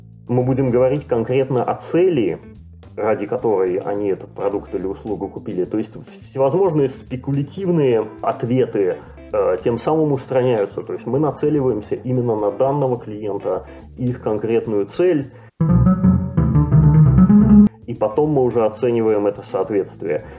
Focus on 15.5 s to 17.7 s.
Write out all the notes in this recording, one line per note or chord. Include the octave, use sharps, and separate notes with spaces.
E3
C2 B2 F3
F#3
F2 C3 F#3
D2 C3 E3
D3
C#2 C3 D#3
D3
D#3
C2 C3 E3
F#3
G#3
C#2 C3 A3
G#3